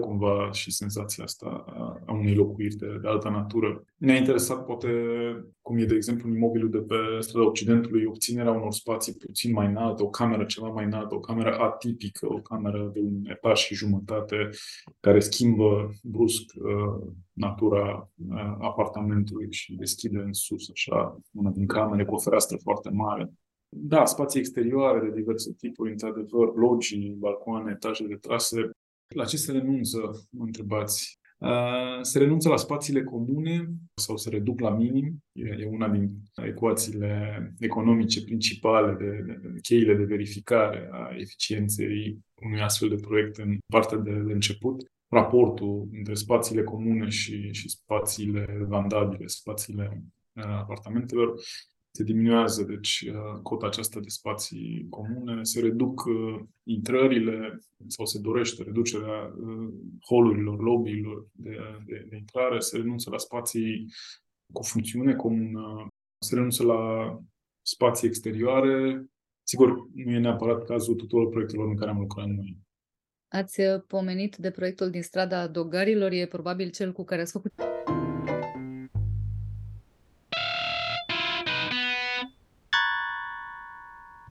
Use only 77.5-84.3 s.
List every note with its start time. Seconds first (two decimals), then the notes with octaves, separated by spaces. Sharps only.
77.58 F4 A#4 B4 D#5 E5
77.87 E1 C3 D#3 E4 F4 C6
78.27 B2 D#3 B4 D5 C7
78.42 A5
78.55 C3
78.95 G#1
80.33 E5 F5
81.10 E4 F4
81.47 D#4 B4
81.72 B3
82.73 A#5 B5 C#6 F#6 G#6 A6